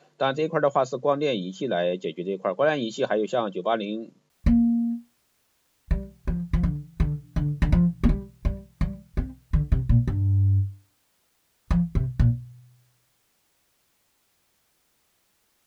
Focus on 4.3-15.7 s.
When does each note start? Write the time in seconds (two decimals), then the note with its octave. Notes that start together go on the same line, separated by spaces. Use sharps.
4.46 A#3
5.91 G3
6.27 F3
6.53 F3
6.63 D3
7.00 D3
7.36 D3
7.62 D3
7.72 F3
8.04 A#3
8.09 G3
8.45 G3
8.81 G3
9.17 C4
9.53 D3
9.72 C3
9.89 A#2
10.07 G2
11.71 F3
11.95 C3
12.19 A#2